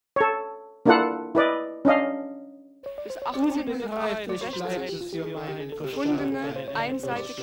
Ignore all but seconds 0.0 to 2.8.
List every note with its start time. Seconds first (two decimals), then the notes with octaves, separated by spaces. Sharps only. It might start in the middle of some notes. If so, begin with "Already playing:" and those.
0.16 A4 C#5
0.86 A#3 D4 E4 F4 A4 F#5
1.35 E4 B4 D5 D#5
1.85 C#4 D4 D#5 F5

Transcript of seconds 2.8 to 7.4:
bis Unbegreiflich bleibt es 1868 für meinen Verstand gefundene eine einseitige